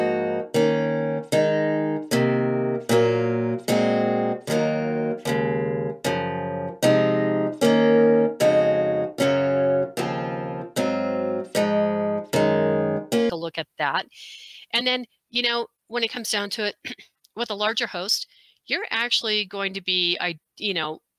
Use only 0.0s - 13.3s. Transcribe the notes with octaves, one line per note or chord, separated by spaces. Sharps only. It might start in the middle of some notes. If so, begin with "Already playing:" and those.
Already playing: G#2 F3 A#3 D#4 F#4
D#3 A#3 C#4
D#3 G#3 D#4
C3 D#3 A#3
A#2 F#3 A#3 F4
A#2 G#3 C4 F#4
D#2 D#3 F#3 A#3 F4
D#2 C#3 G#3
F#2 C#3 F3
C3 F3 G#3 D#4
D#3 A#3 C#4
F2 C#3 G#3 D#4 F#4
F#2 C#3 F#3 C#4 F4
D#2 C#3 F3 C4 F4
G#2 F#3 C4 F4
G#2 F3 G#3
F#2 D#3 G#3
A#3 C#4 F4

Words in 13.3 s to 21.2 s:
a look at that. And then you know when it comes down to it with a larger host you're actually going to be i you know